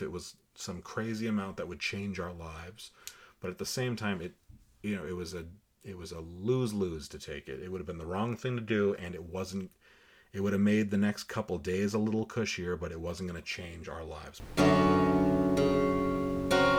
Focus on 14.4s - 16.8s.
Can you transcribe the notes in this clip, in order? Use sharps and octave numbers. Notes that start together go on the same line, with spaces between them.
F#2 D3 B3 C#4 D#5 E5
C#3
C4 C#4 F#4 A#4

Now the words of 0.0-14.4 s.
it was some crazy amount that would change our lives but at the same time it you know it was a it was a lose lose to take it. It would have been the wrong thing to do, and it wasn't. It would have made the next couple days a little cushier, but it wasn't going to change our lives.